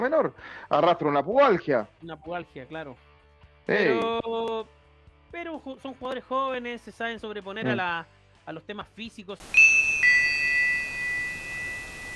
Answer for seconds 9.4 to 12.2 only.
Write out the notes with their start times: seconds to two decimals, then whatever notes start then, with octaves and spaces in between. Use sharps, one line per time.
9.54 D#7 E7
10.03 B6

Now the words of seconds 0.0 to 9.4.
menor. Arrastra una pubalgia. Una pubalgia, claro. Pero, pero son jugadores jóvenes, se saben sobreponer a, mm. la, a los temas físicos